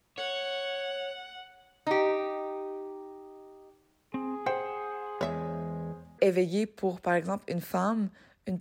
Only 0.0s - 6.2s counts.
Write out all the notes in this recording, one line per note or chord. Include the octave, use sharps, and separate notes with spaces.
C#5 F#5
D#4 G4
C4 G#4
C5 F#5 G5
E2 G#3 C#5 E5